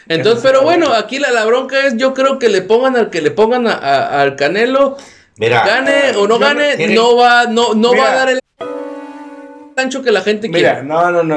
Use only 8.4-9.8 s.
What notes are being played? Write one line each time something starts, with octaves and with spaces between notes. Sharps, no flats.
C#4 D4 B4 C#5 D#5 E5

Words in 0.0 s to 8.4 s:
Entonces, pero bueno, aquí la, la bronca es, yo creo que le pongan al que le pongan a- a- al Canelo, Mira, gane o no gane, tiene- no va, no, no va Mira, a dar el